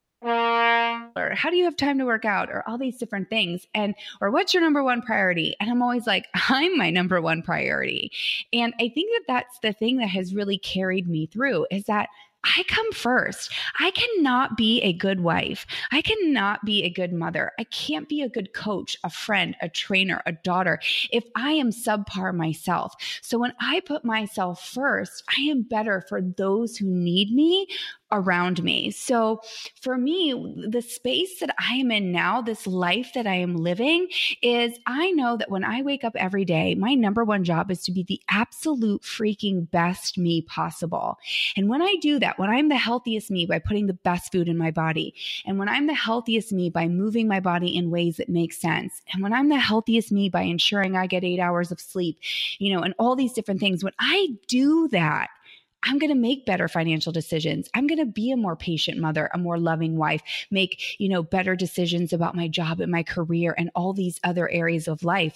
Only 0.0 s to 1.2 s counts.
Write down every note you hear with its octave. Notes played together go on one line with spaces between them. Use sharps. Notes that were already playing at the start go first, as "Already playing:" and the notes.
A#3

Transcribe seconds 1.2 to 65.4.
Or how do you have time to work out? Or all these different things. And, or what's your number one priority? And I'm always like, I'm my number one priority. And I think that that's the thing that has really carried me through is that I come first. I cannot be a good wife. I cannot be a good mother. I can't be a good coach, a friend, a trainer, a daughter if I am subpar myself. So when I put myself first, I am better for those who need me around me. So for me, the space that I am in now, this life that I am living is I know that when I wake up every day, my number one job is to be the absolute freaking best me possible. And when I do that, when I'm the healthiest me by putting the best food in my body, and when I'm the healthiest me by moving my body in ways that make sense, and when I'm the healthiest me by ensuring I get eight hours of sleep, you know, and all these different things, when I do that, I'm going to make better financial decisions. I'm going to be a more patient mother, a more loving wife, make, you know, better decisions about my job and my career and all these other areas of life.